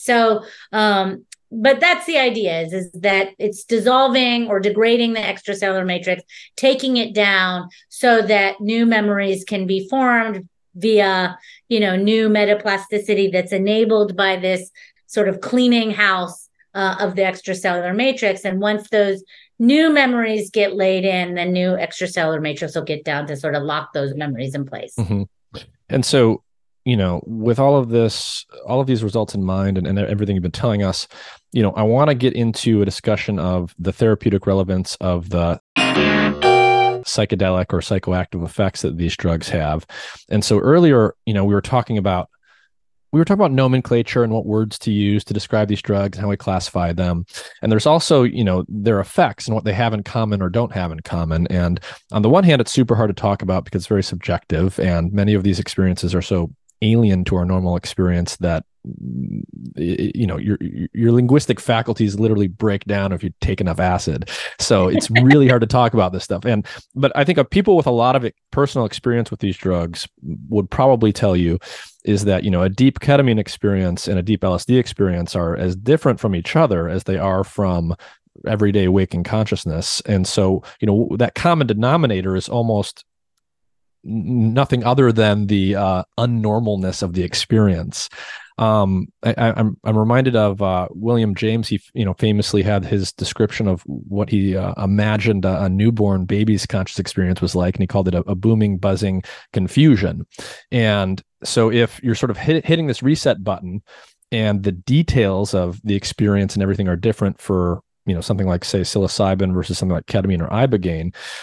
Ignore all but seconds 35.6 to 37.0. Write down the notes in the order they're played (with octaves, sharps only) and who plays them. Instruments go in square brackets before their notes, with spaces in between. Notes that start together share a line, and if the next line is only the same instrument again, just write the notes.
[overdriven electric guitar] C3 D#4 [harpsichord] F5 F#5 A#5
[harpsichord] D2 [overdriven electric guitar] D3 G#3
[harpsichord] B2 A#3 [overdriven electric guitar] G5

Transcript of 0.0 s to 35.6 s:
So um, but that's the idea is, is that it's dissolving or degrading the extracellular matrix taking it down so that new memories can be formed via you know new metaplasticity that's enabled by this sort of cleaning house uh, of the extracellular matrix. And once those new memories get laid in the new extracellular matrix will get down to sort of lock those memories in place mm-hmm. and so you know, with all of this, all of these results in mind and, and everything you've been telling us, you know, I want to get into a discussion of the therapeutic relevance of the